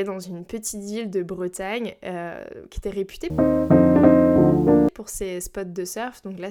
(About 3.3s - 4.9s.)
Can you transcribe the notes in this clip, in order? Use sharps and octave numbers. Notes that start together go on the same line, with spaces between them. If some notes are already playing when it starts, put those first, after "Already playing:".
Already playing: D#2 D#3
C4 D#4
F2 D3 F3 C4 D#4
D4
C4 D#4
D2 D3 F3
A#3 D4